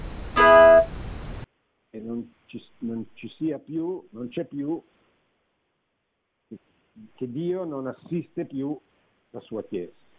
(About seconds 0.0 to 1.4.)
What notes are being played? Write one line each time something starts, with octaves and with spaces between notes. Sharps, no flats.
B3 E4 G#4 B4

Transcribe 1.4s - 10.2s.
e non ci, non ci sia più, non c'è più, che Dio non assiste più la sua Chiesa.